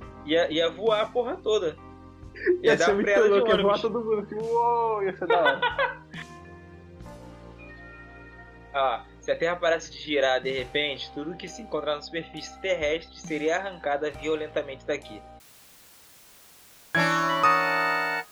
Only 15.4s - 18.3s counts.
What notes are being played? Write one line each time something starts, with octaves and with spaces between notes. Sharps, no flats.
E3 C#4 D4 G#6
B5
A#4 F#5 A5 D#6